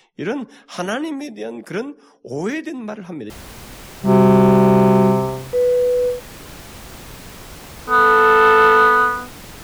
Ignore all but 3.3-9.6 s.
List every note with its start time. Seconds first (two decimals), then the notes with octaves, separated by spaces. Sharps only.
4.03 C3 G3 F#4
5.53 B4
7.89 B3 A4